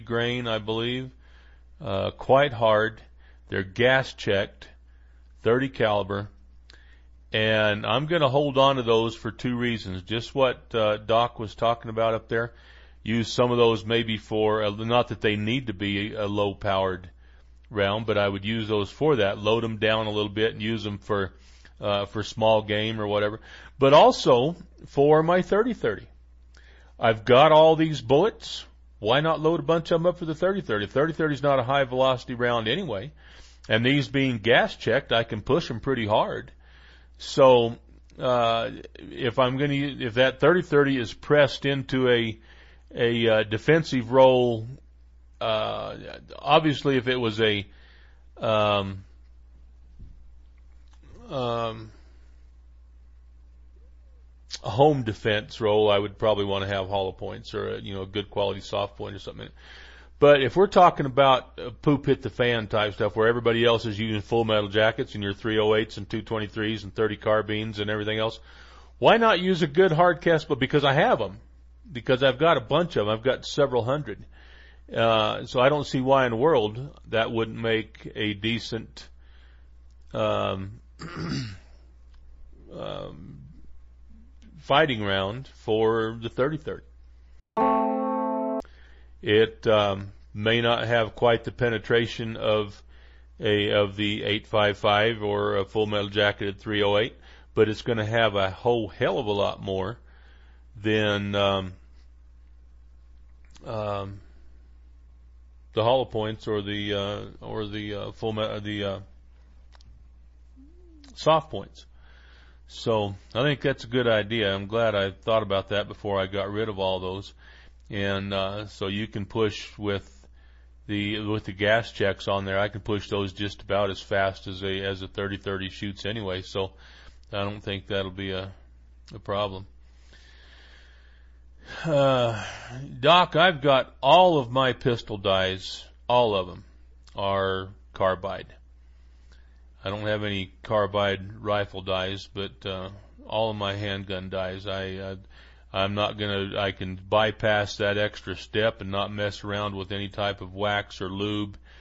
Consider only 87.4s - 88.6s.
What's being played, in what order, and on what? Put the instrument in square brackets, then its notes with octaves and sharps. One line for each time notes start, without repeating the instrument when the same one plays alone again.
[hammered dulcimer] A3 C4